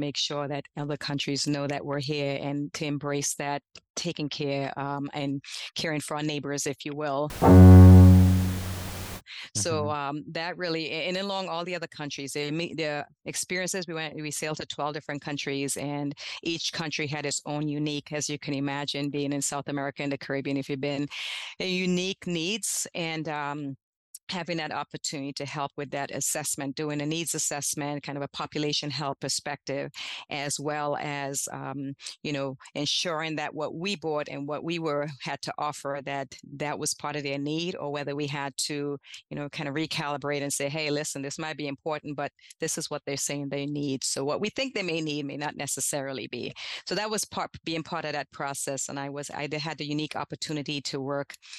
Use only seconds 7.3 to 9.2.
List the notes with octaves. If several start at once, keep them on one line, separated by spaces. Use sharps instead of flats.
F#2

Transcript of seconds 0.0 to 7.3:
make sure that other countries know that we're here and to embrace that taking care um, and caring for our neighbors, if you will.